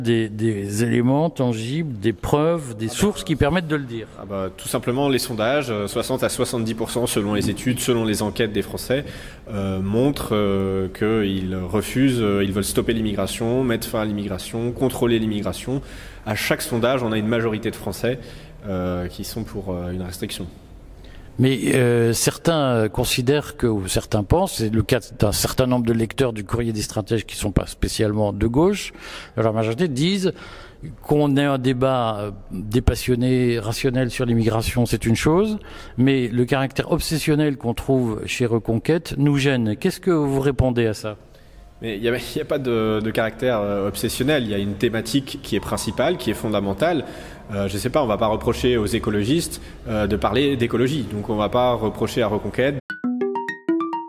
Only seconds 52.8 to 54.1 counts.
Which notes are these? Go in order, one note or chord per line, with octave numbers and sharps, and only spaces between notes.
F#6
B3
G4
A#5
A#6
E4
D6
A#5